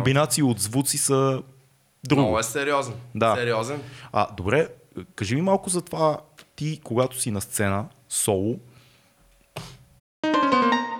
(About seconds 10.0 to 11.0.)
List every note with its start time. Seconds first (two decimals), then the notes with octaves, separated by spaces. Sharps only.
10.24 D#4
10.34 D4 C5
10.43 C#4
10.52 B3 C5
10.62 A#3
10.72 A#5